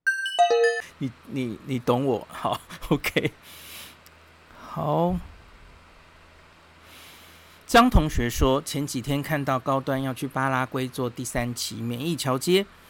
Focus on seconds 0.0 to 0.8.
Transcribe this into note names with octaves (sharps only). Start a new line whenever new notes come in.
G6
F#7
F5
A#4
A6